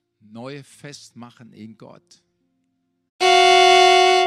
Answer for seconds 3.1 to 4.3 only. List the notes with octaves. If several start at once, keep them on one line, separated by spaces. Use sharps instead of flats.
F#4 F5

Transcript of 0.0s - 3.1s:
neu festmachen in Gott?